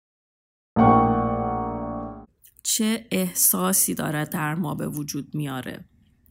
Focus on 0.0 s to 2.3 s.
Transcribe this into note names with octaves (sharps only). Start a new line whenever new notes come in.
A#1 A2 A#3 F#5 G5 C#6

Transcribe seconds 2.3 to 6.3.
چه احساسی داره در ما به وجود میاره.